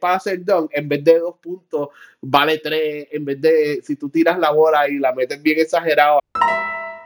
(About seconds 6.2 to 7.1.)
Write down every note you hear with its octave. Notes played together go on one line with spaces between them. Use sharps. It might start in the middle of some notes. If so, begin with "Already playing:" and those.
E6
A#5
E5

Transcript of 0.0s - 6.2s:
para hacer dunk, en vez de dos puntos, vale tres, en vez de, si tú tiras la bola y la metes bien exagerado,